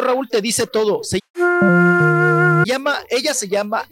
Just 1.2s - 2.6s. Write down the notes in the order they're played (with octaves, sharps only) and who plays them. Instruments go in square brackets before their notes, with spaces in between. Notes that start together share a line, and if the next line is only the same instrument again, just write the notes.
[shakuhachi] F4
[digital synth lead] G3
F3
D#3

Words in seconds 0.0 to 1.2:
Raúl te dice todo. Se